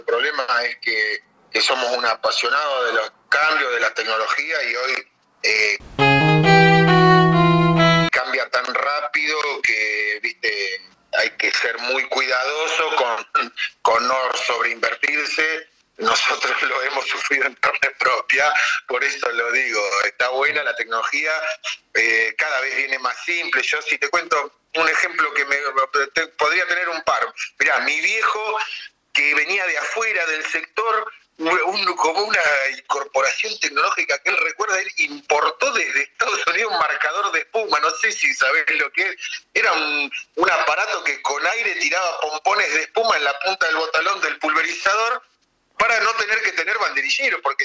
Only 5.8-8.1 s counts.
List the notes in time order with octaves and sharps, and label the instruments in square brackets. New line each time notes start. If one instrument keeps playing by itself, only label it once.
[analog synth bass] C#3 [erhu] G#4
[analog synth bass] D#3
[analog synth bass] E3 [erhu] G4
[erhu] F#4
F4
E4